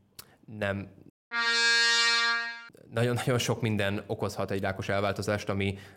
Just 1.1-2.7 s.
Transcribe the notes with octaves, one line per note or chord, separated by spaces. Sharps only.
A#3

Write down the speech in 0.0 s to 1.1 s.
nem,